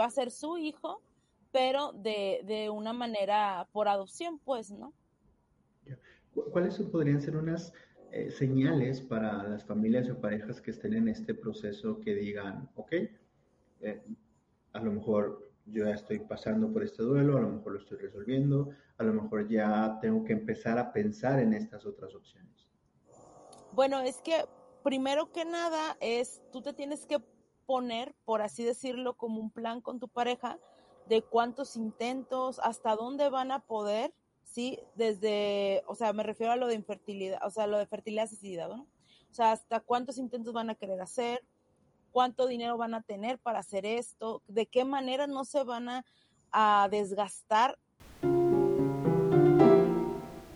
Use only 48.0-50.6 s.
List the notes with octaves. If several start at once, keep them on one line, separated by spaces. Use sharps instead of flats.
C#3 F4
G3 C#4
C#3
E3 G3
D3 F4
F4
F3 A#3 E4 G4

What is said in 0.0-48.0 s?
va a ser su hijo, pero de, de una manera por adopción, pues, ¿no? ¿Cuáles podrían ser unas eh, señales para las familias o parejas que estén en este proceso que digan, ok, eh, a lo mejor yo ya estoy pasando por este duelo, a lo mejor lo estoy resolviendo, a lo mejor ya tengo que empezar a pensar en estas otras opciones? Bueno, es que primero que nada es, tú te tienes que poner, por así decirlo, como un plan con tu pareja de cuántos intentos, hasta dónde van a poder, ¿sí? Desde, o sea, me refiero a lo de infertilidad, o sea, lo de fertilidad asistida, ¿no? O sea, hasta cuántos intentos van a querer hacer, cuánto dinero van a tener para hacer esto, de qué manera no se van a, a desgastar